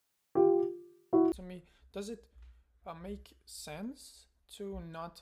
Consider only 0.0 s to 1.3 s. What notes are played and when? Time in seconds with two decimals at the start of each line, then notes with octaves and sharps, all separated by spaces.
0.35 F4 G4
1.13 E4 F#4